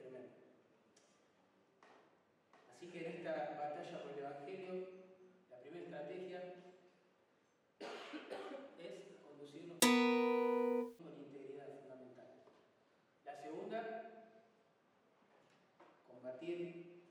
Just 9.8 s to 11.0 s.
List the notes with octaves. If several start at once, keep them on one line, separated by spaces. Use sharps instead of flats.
B3 A#4 B4